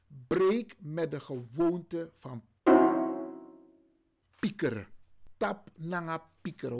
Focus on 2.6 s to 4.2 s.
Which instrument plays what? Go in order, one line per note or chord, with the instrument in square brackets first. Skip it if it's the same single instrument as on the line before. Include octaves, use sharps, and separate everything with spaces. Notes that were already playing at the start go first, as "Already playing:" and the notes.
[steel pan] C4 C#4 D#4 E4 F#4 C5